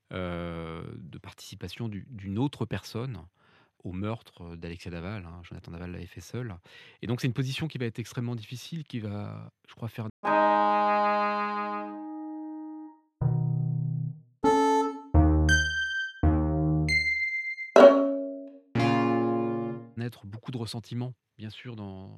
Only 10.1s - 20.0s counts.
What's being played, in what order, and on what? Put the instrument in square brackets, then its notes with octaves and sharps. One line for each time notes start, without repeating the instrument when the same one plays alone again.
[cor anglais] G#3 [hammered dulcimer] D#4 G#5
[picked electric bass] B2 D#3
[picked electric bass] C#4 [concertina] A4
[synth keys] D#2
G6
D#2
C7
[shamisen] C#4 A#4 E5
[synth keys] A#2 C#3 F4